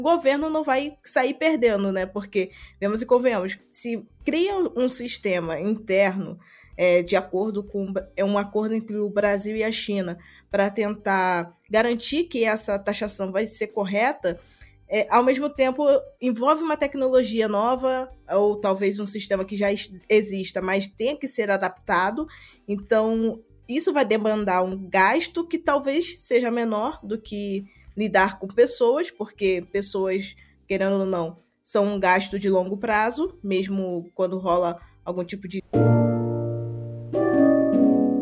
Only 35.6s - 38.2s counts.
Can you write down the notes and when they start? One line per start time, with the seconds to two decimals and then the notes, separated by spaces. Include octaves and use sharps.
35.73 A#2 D4 A4 A#4 F5
37.13 E4 F#4 G4 D5
37.33 C#4 D#5
37.73 G#3 B3 C#4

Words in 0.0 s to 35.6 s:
governo não vai sair perdendo, né? Porque, vemos e convenhamos, se cria um sistema interno é, de acordo com é um acordo entre o Brasil e a China para tentar garantir que essa taxação vai ser correta, é, ao mesmo tempo envolve uma tecnologia nova ou talvez um sistema que já exista, mas tenha que ser adaptado. Então isso vai demandar um gasto que talvez seja menor do que lidar com pessoas, porque pessoas, querendo ou não, são um gasto de longo prazo, mesmo quando rola algum tipo de